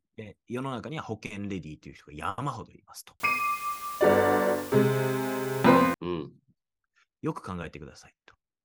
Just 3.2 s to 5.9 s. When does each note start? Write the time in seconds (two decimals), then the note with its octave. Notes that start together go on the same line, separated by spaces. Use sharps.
3.23 D6 C7 D#7
4.01 G1 F#4 D5
4.72 C3 G#3
5.64 F2 B4 C5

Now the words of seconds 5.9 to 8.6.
うん。よく考えてくださいと。